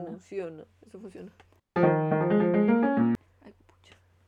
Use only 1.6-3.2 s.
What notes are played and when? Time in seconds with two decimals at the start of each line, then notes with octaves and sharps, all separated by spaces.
1.76 F3
1.83 D#3
2.11 D#3
2.20 F3
2.30 G#3
2.40 F3
2.54 G#3
2.68 A#3
2.83 C#4
2.97 A#2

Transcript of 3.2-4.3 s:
Ay, pucha.